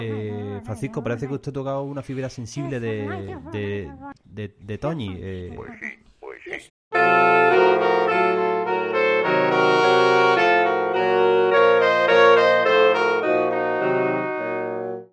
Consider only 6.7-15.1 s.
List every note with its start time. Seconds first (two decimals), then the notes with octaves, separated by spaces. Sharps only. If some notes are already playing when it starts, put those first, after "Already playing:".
6.94 C3 F#3 F4 A4
7.51 A2 F3 F#4 A#4
7.79 F#4 A#4
8.08 A2 F#3 F4 A4
8.37 F4 A4
8.65 A2 F#3 F#4 A#4
8.94 A4 C5
9.23 C3 D#3 F#3 A#4 C#5
9.51 F#4 A#4
9.80 C3 F#3
10.37 A2 F3 F4 A4
10.65 F#4 A#4
10.94 A#2 F#3 F#4 A#4
11.52 A#2 F3 A#4 C#5
11.80 C5 D#5
12.08 A#2 F3 A#4 C#5
12.37 C5 D#5
12.65 A2 F3 A4 C5
12.94 F#4 A#4
13.23 A#2 F3 D#4 F#4
13.51 D#4 F#4
13.80 C3 D#3 F#3
14.37 A#2 F#3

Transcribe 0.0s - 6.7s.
Eh, Francisco, parece que usted ha tocado una fibra sensible de, de, de, de Toñi. eh, Pues sí, pues sí.